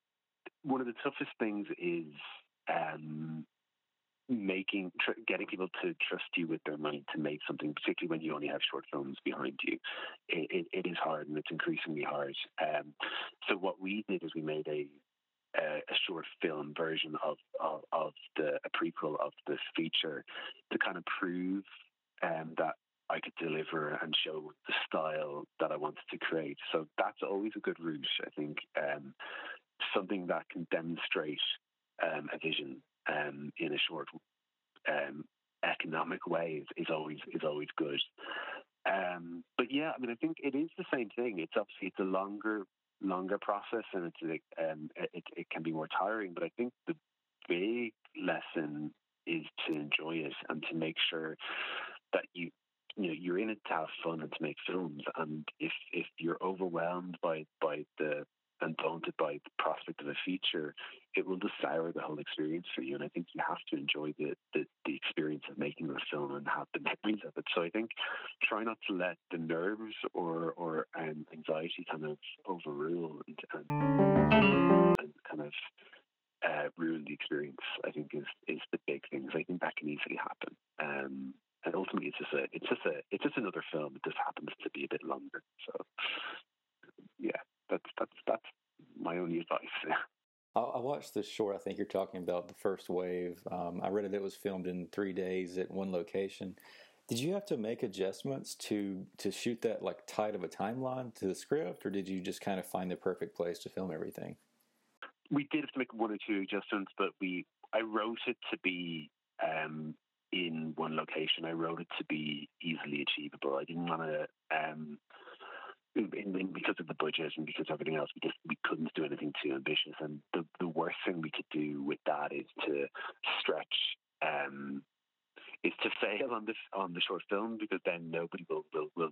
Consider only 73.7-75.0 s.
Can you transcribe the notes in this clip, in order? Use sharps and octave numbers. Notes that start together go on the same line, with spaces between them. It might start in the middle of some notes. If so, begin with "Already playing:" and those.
Already playing: D3
C#4
G3
D2
C#3 A3
G3
F3 C#4
G3